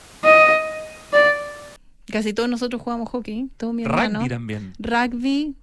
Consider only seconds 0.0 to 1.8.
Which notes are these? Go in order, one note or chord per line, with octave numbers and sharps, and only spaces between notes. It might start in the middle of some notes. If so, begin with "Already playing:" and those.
D#5
D5